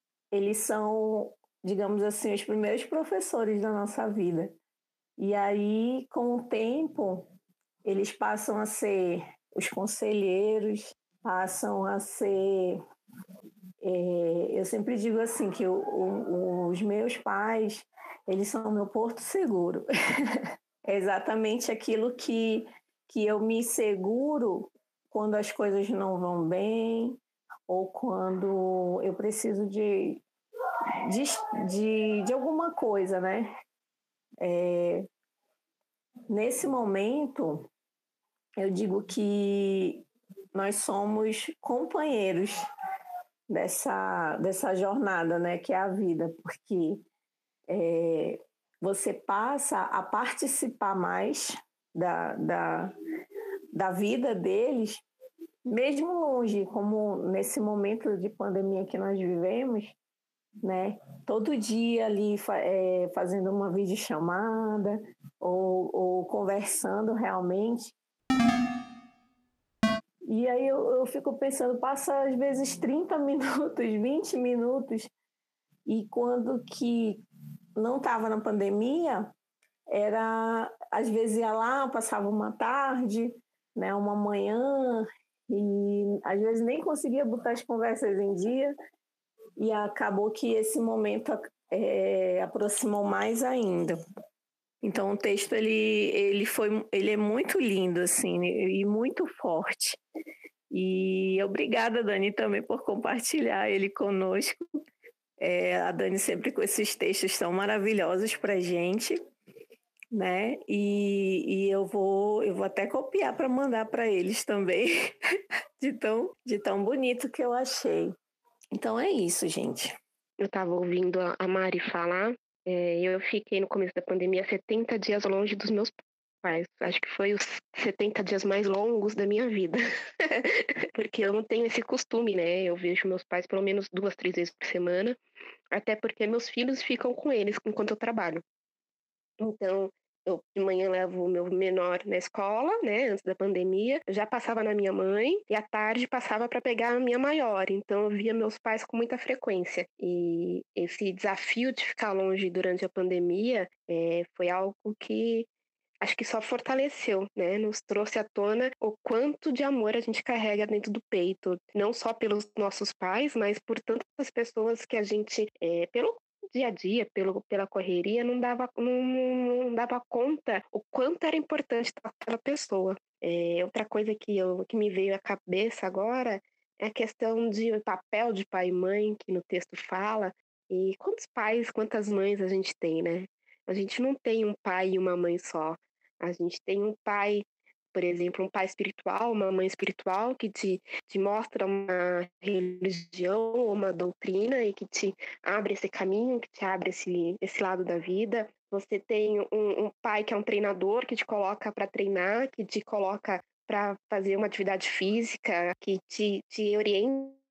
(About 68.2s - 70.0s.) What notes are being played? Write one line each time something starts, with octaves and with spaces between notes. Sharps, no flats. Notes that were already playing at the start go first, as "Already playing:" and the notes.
C4
A#3
B3
A3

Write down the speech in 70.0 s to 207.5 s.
E aí eu, eu fico pensando, passa às vezes 30 minutos, 20 minutos, e quando que não estava na pandemia, era às vezes ia lá, passava uma tarde, né, uma manhã, e às vezes nem conseguia botar as conversas em dia, e acabou que esse momento é, aproximou mais ainda. Então o texto ele, ele foi ele é muito lindo assim e muito forte. E obrigada Dani também por compartilhar ele conosco. É, a Dani sempre com esses textos tão maravilhosos para gente, né? E, e eu vou eu vou até copiar para mandar para eles também, de tão de tão bonito que eu achei. Então é isso, gente eu estava ouvindo a Mari falar, é, eu fiquei no começo da pandemia 70 dias longe dos meus pais. Acho que foi os 70 dias mais longos da minha vida. porque eu não tenho esse costume, né? Eu vejo meus pais pelo menos duas, três vezes por semana, até porque meus filhos ficam com eles enquanto eu trabalho. Então, eu de manhã levo o meu menor na escola, né, antes da pandemia, já passava na minha mãe e à tarde passava para pegar a minha maior. Então eu via meus pais com muita frequência. E esse desafio de ficar longe durante a pandemia é, foi algo que acho que só fortaleceu, né? Nos trouxe à tona o quanto de amor a gente carrega dentro do peito, não só pelos nossos pais, mas por tantas pessoas que a gente, é, pelo dia a dia, pelo, pela correria, não dava, não, não dava conta o quanto era importante aquela pessoa. É, outra coisa que, eu, que me veio à cabeça agora é a questão de papel de pai e mãe, que no texto fala. E quantos pais, quantas mães a gente tem, né? A gente não tem um pai e uma mãe só. A gente tem um pai por exemplo, um pai espiritual, uma mãe espiritual que te, te mostra uma religião, uma doutrina e que te abre esse caminho, que te abre esse, esse lado da vida. Você tem um, um pai que é um treinador que te coloca para treinar, que te coloca para fazer uma atividade física, que te, te orienta